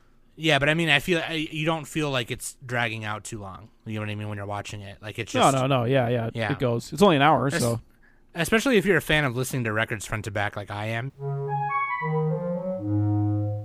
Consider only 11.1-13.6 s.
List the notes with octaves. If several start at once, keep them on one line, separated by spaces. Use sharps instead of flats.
C#3
G#5
C#6
B5
D#3
F3
F#3
G#2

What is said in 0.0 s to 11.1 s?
Yeah, but I mean, I feel I, you don't feel like it's dragging out too long. You know what I mean when you're watching it. Like it's no, just no, no. Yeah, yeah, Yeah. It goes. It's only an hour, It's- so especially if you're a fan of listening to records front to back like I am,